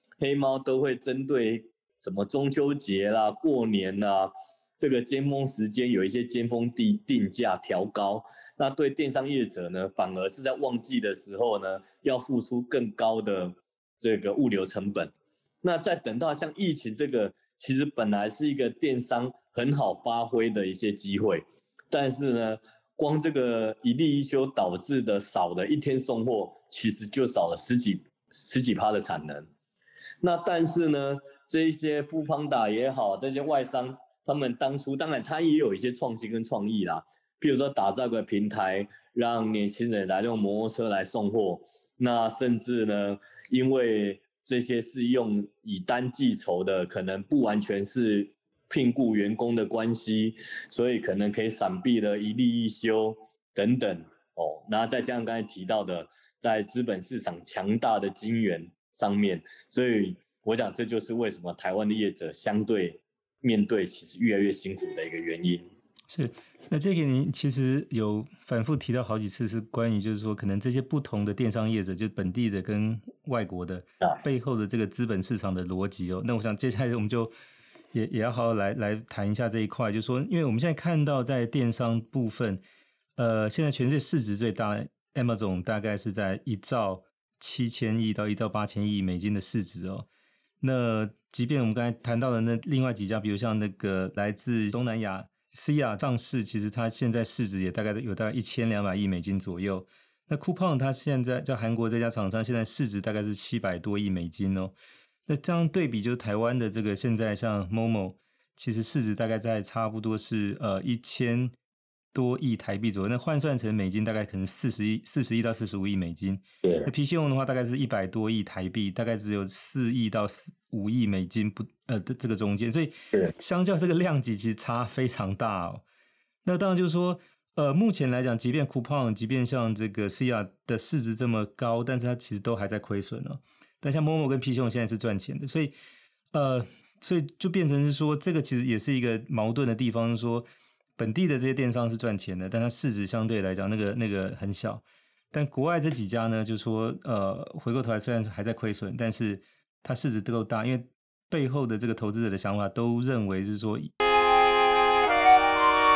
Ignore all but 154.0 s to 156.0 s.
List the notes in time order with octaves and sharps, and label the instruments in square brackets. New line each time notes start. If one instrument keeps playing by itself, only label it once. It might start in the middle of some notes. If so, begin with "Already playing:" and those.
Already playing: [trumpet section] C4 F4 G#4
[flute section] G#5
G5
F#5
[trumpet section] D#4 F#4 A#4 D5 [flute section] F5
[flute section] F#5
G5
C6
C#6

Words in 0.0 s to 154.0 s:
黑猫都会针对什么中秋节啦、过年啦。这个尖峰时间有一些尖峰地定价调高，那对电商业者呢，反而是在旺季的时候呢，要付出更高的这个物流成本。那再等到像疫情这个，其实本来是一个电商很好发挥的一些机会，但是呢，光这个一例一休导致的少的一天送货，其实就少了十几十几趴的产能。那但是呢，这一些 foodpanda 也好，这些外商。他们当初当然，他也有一些创新跟创意啦，比如说打造个平台，让年轻人来用摩托车来送货。那甚至呢，因为这些是用以单计酬的，可能不完全是聘雇员工的关系，所以可能可以闪避了一例一休等等哦。那再加上刚才提到的，在资本市场强大的金源上面，所以我想这就是为什么台湾的业者相对。面对其实越来越辛苦的一个原因是，那这个您其实有反复提到好几次，是关于就是说，可能这些不同的电商业者，就本地的跟外国的背后的这个资本市场的逻辑哦。那我想接下来我们就也也要好好来来谈一下这一块，就是说，因为我们现在看到在电商部分，呃，现在全世界市值最大 Amazon 大概是在一兆 七千亿到一兆八千亿美金的市值哦。那即便我们刚才谈到的那另外几家，比如像那个来自东南亚 Sea 上市，其实它现在市值也大概有大概一千两百亿美金左右。那 Coupang 它现在在韩国这家厂商，现在市值大概是七百多亿美金哦。那这样对比，就是台湾的这个现在像 Momo，其实市值大概在差不多是呃一千。多亿台币左右，那换算成美金大概可能四十亿、四十亿到四十五亿美金。对，那 PChome 的话大概是一百多亿台币，大概只有四亿到 五亿美金不呃的这个中间，所以相较这个量级其实差非常大哦。那当然就是说，呃，目前来讲，即便 Coupang，即便像这个 Sea 的市值这么高，但是它其实都还在亏损哦。但像 Momo 跟 PChome 现在是赚钱的，所以 呃，所以就变成是说，这个其实也是一个矛盾的地方，就是说。本地的这些电商是赚钱的，但它市值相对来讲，那个那个很小。但国外这几家呢，就说呃，回过头来虽然还在亏损，但是它市值都够大，因为背后的这个投资者的想法都认为是说，